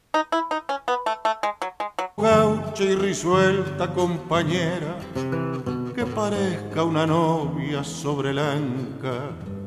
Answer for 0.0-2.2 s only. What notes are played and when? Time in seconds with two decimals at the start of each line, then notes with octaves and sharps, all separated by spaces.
0.14 D#4
0.32 E4
0.51 D#4
0.69 C#4
0.88 B3
1.06 A3
1.25 A3
1.43 G#3
1.62 F#3
1.80 G#3
1.99 F#3